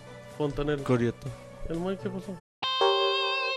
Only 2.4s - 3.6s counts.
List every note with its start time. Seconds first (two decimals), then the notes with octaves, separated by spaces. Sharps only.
2.64 C5
2.81 G4 A#4 C#5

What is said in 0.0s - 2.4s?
Fontaneros. Corioto. ¿El Moy qué pasó?